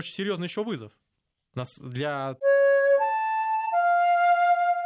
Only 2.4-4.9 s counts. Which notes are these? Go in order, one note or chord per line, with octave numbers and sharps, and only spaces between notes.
C#5
A5
F5